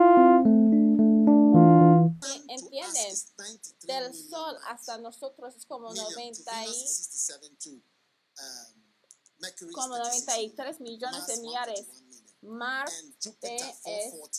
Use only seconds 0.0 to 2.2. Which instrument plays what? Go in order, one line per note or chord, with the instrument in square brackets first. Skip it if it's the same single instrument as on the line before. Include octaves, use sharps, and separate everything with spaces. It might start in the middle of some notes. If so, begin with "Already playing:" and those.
Already playing: [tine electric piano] E4 [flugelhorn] F4
[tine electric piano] C4
A3
D4
A3
D4
[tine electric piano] E3 [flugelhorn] F4
[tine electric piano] E3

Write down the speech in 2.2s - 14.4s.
entienden, del Sol hasta nosotros es como 90 y, como 93 millones de millares. Marte es